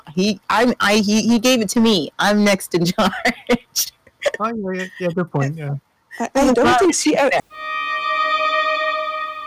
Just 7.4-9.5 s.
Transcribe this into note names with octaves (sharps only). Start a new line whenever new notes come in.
D#5 D6